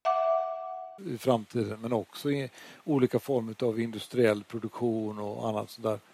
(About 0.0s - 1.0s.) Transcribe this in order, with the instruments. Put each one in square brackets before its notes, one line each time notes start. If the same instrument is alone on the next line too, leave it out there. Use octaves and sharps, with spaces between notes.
[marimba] E5 F#5 D6